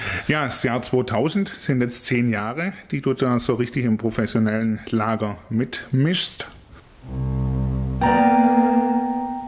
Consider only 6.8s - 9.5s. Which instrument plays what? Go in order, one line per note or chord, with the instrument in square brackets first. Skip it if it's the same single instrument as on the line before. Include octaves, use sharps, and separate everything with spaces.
[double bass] C2
[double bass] A#3 [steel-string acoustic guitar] B3 D5 [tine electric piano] G5 A#5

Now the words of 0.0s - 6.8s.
ja, das Jahr 2000 sind jetzt zehn Jahre, die du da so richtig im professionellen Lager mitmischst